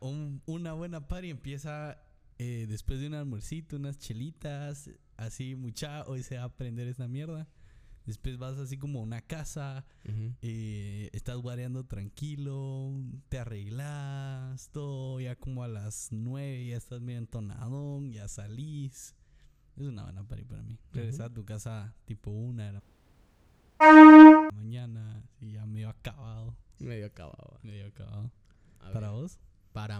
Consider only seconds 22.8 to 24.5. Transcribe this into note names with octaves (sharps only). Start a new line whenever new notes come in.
D#4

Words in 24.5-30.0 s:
mañana, y ya medio acabado, Medio acabado. medio acabado. A ¿Para ver. vos? Para